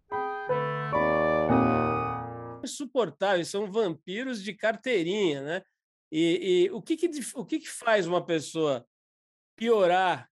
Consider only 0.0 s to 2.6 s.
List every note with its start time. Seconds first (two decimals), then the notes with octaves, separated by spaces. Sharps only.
0.12 G#4 G5 B5
0.49 D3 A3 B4
0.93 D#2 D5 B5 C#6
1.49 F2 A#2 D#3 F#5 D#6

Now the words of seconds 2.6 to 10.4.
insuportáveis, são vampiros de carteirinha, né? E, e o, que, que, o que, que faz uma pessoa piorar